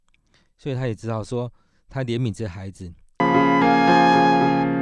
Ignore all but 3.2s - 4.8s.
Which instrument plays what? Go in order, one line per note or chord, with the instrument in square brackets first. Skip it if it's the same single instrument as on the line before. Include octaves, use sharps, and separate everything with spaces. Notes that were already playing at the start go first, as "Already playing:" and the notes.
Already playing: [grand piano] C#3 F3 A#3 [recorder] B5
[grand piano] C#3
[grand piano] A#3 [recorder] G#5
[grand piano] F3
C#3
C#3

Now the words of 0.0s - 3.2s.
所以他也知道说，他怜悯这孩子，